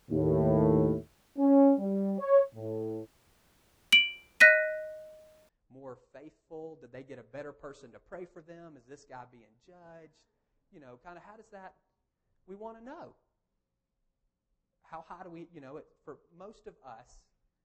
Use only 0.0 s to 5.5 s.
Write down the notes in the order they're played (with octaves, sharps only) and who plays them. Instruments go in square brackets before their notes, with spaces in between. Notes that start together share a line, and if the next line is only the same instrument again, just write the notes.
[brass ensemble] D#2 A2
C#4
G3
C#5
A2
[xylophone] D7 F#7
D#5 F#6 A#6 B6 D#7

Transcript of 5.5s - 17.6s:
more faithful? Did they get a better person to pray for them? Is this guy being judged? You know, kind of how does that, we want to know. How high do we, you know, it, for most of us,